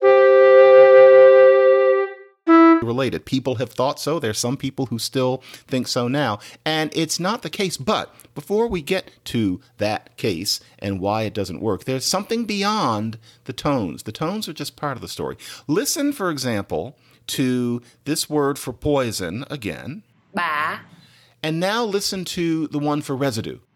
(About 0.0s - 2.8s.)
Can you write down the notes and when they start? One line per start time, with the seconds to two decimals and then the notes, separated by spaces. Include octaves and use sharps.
0.02 G4 C5
2.47 E4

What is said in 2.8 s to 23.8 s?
related. People have thought so. There's some people who still think so now. And it's not the case. But before we get to that case and why it doesn't work, there's something beyond the tones. The tones are just part of the story. Listen, for example, to this word for poison again. Bả. And now listen to the one for residue.